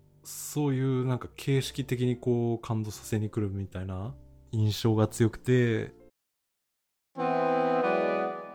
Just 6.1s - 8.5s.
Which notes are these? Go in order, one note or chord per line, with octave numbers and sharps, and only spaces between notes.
E3 B3 C4
E3 F#3 G#3 B3 B4 D5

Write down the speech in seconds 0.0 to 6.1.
そういうなんか形式的にこう感動させに来るみたいな印象が強くて、